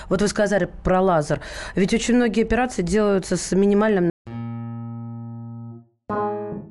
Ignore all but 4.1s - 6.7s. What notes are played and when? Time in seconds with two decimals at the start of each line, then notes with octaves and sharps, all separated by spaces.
4.27 A#2
6.10 A2 G#3